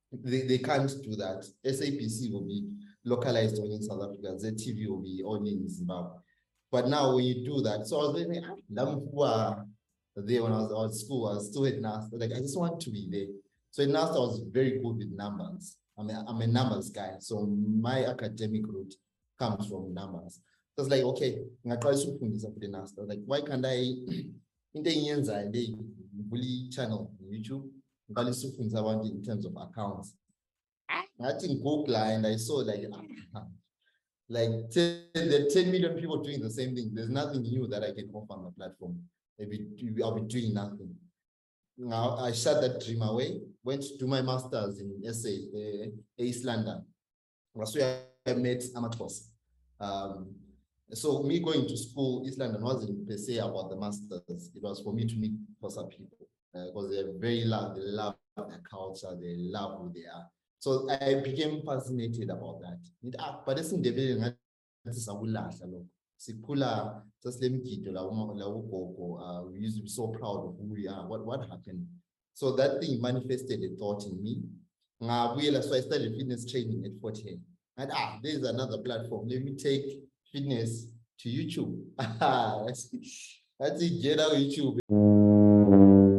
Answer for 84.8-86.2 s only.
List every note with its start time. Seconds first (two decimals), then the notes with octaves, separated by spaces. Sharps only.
84.91 G#2
85.66 G2